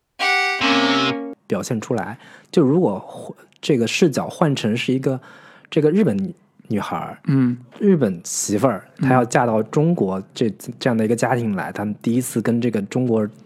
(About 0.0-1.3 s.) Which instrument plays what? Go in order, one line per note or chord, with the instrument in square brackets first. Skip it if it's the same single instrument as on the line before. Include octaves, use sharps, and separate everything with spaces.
[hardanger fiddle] G4 F#5
[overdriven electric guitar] C3 [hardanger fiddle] A#3 C#4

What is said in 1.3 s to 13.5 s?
表现出来。就如果换这个视角换成是一个这个日本女女孩儿，嗯日本媳妇儿，她要嫁到中国这这样的一个家庭来，他们第一次跟这个中国